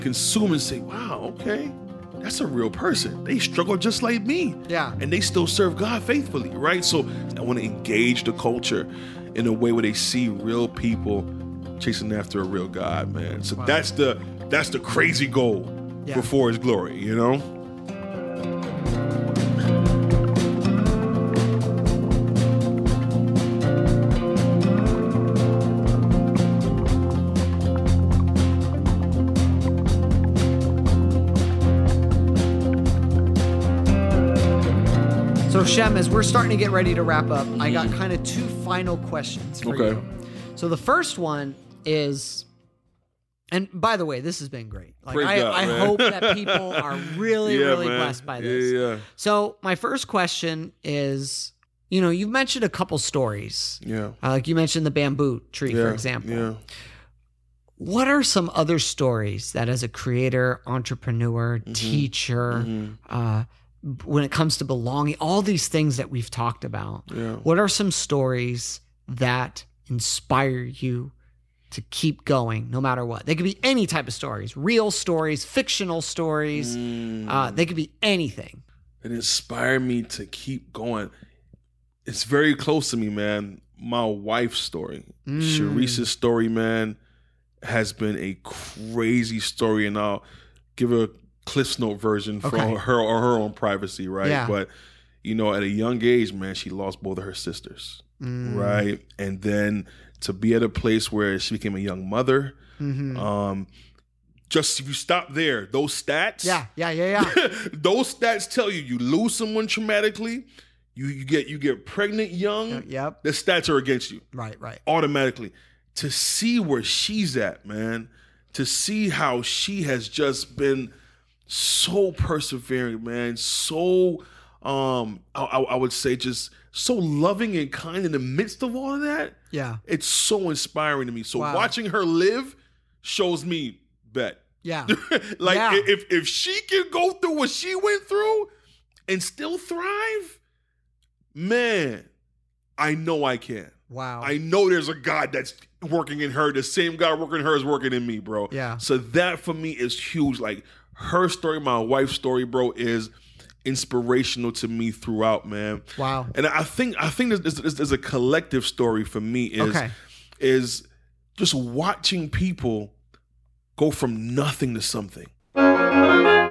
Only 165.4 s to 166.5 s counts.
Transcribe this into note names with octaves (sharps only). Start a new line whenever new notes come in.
F#2 C#4
F3 A#3 C#4
F#2 C#4
D#4
F3 A#3 C#4 F4
F2 F4 G#4